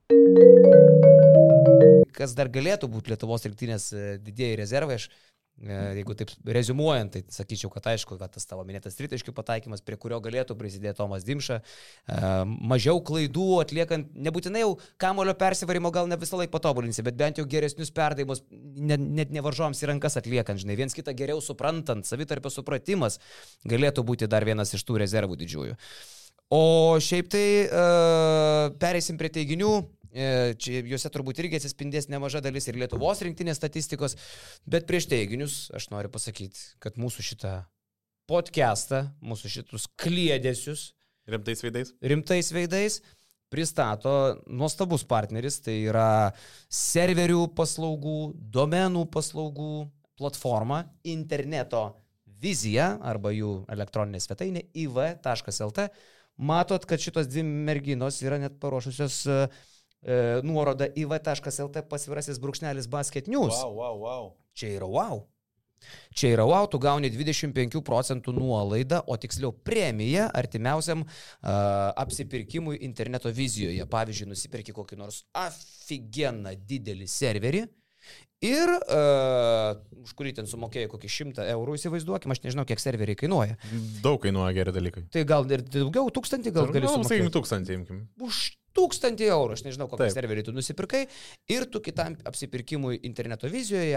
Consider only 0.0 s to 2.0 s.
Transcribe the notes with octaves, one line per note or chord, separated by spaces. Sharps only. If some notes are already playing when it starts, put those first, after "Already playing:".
C#4 A#4
F#3
A#4
F#3 B4
F#3
C#5
D#3 B4
D#3
D#3 C#5
D#3 C#5
E4 D#5
C#3 D#5
E4 C#5
F#3 A#4